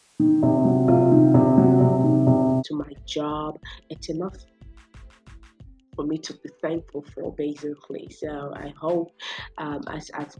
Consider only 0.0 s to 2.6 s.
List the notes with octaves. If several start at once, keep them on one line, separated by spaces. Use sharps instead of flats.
D#3
C3
F#3
C3 F4
D#3
C3
F#3
C3
D#3
C3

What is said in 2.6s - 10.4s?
to my job. It's enough for me to be thankful for basically so i hope um, as, as,